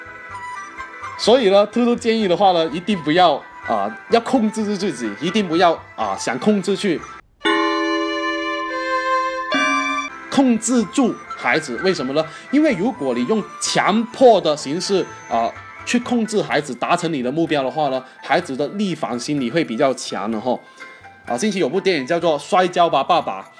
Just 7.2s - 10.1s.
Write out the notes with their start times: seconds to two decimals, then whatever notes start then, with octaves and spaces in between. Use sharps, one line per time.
7.45 E4 G#4 D5 C6 F#6 A6
8.69 C5
9.52 C#4 D#5 D6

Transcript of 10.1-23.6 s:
控制住孩子，为什么呢？因为如果你用强迫的形式啊去控制孩子，达成你的目标的话呢，孩子的逆反心理会比较强的哈。啊，近期有部电影叫做《摔跤吧，爸爸》，